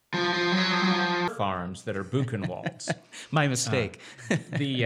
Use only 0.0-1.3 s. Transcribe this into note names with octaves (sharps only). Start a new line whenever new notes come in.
F3
F3
F#3
F3
F#3
F3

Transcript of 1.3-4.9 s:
farms that are Buchenwalds. My mistake. the